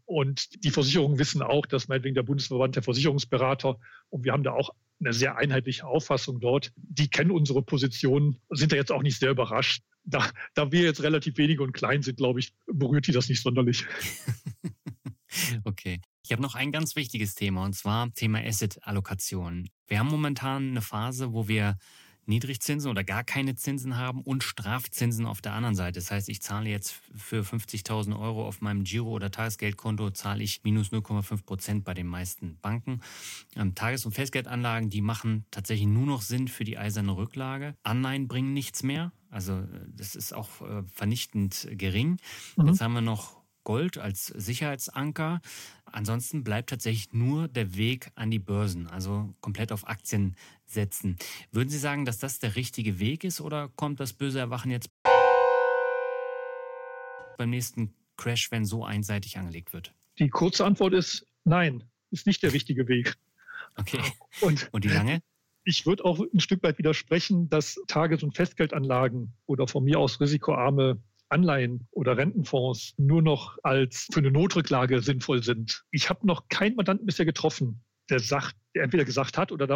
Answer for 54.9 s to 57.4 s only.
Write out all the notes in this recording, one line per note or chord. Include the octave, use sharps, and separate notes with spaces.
B4 C5 F#5 G5 A5 A#5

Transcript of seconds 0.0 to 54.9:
Und die Versicherungen wissen auch, dass meinetwegen der Bundesverband der Versicherungsberater, und wir haben da auch eine sehr einheitliche Auffassung dort, die kennen unsere Position, sind da jetzt auch nicht sehr überrascht. Da, da wir jetzt relativ wenige und klein sind, glaube ich, berührt die das nicht sonderlich. Okay. Ich habe noch ein ganz wichtiges Thema und zwar Thema Asset-Allokation. Wir haben momentan eine Phase, wo wir Niedrigzinsen oder gar keine Zinsen haben und Strafzinsen auf der anderen Seite. Das heißt, ich zahle jetzt für 50.000 Euro auf meinem Giro- oder Tagesgeldkonto, zahle ich minus 0,5 Prozent bei den meisten Banken. Ähm, Tages- und Festgeldanlagen, die machen tatsächlich nur noch Sinn für die eiserne Rücklage. Anleihen bringen nichts mehr. Also äh, das ist auch äh, vernichtend gering. Mhm. Jetzt haben wir noch Gold als Sicherheitsanker. Ansonsten bleibt tatsächlich nur der Weg an die Börsen, also komplett auf Aktien setzen. Würden Sie sagen, dass das der richtige Weg ist oder kommt das böse Erwachen jetzt